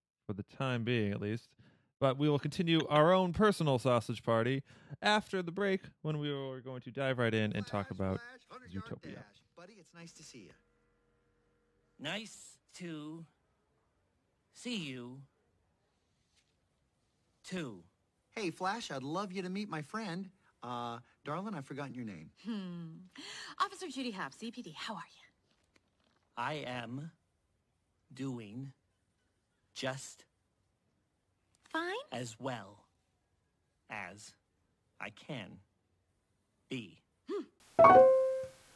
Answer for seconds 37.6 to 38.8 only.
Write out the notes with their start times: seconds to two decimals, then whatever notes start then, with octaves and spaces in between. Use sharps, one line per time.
37.79 E5
37.84 C#6
37.89 F#5
37.95 C5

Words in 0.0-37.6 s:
for the time being, at least. But we will continue our own personal sausage party after the break when we are going to dive right in and talk about Zootopia. Buddy, it's nice to see you. Nice to see you too. Hey, Flash, I'd love you to meet my friend. Uh, darling, I've forgotten your name. Hmm. Officer Judy Hopp, ZPD, how are you? I am doing just Fine. as well as I can be. Hmm.